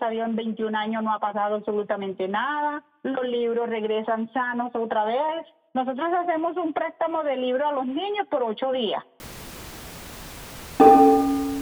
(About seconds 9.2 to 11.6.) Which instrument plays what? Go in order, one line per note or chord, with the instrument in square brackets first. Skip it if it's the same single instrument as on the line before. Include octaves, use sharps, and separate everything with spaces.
[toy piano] C#4 A4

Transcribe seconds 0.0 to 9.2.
a Dios en 21 años no ha pasado absolutamente nada, los libros regresan sanos otra vez. Nosotros hacemos un préstamo de libro a los niños por ocho días